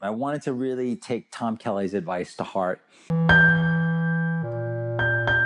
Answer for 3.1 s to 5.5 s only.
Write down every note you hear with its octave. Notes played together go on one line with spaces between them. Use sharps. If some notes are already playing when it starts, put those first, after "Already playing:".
Already playing: E3
G6
A#2
G6
G6